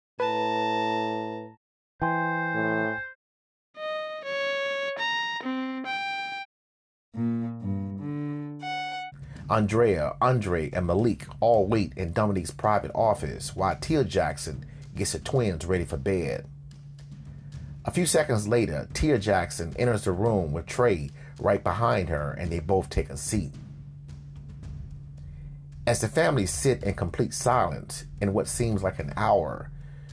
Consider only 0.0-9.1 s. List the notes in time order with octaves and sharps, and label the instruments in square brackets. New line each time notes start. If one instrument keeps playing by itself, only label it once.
[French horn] A2 [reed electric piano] B4 [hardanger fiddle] A5 A#5
[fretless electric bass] E3 [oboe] C5 [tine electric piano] G5 G#5 C6
[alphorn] A2
[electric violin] D#5
C#5
A#5
C4
G5
[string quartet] A#2
G2
D3
F#5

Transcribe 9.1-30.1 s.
Andrea, Andre, and Malik all wait in Dominique's private office while Tia Jackson gets the twins ready for bed. A few seconds later, Tia Jackson enters the room with Trey right behind her and they both take a seat. As the family sit in complete silence in what seems like an hour,